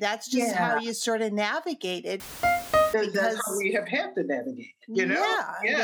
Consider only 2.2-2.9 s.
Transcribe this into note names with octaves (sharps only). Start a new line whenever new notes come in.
F5
D#5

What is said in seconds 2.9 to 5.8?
Because that's how we have had to navigate. You know, yeah, yeah.